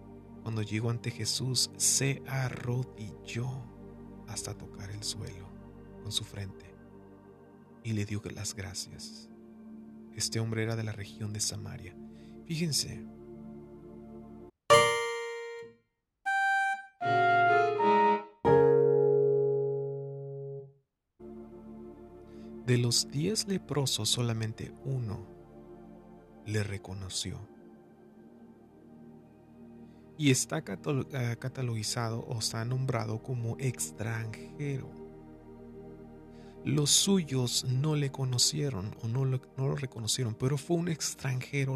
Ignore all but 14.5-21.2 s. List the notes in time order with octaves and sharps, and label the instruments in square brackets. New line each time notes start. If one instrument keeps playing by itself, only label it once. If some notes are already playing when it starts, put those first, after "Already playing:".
[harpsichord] A#4 C6 [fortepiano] D5
[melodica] G5
[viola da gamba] A#2 C#3 F#4 [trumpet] F5
[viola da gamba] F4 G#4 A4
[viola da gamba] G3 G#3 E4 [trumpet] A#5
[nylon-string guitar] C#3 G#4 A#4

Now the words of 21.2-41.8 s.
de los diez leprosos solamente uno le reconoció. Y está eh, catalogizado o está nombrado como extranjero los suyos no le conocieron o no lo, no lo reconocieron, pero fue un extranjero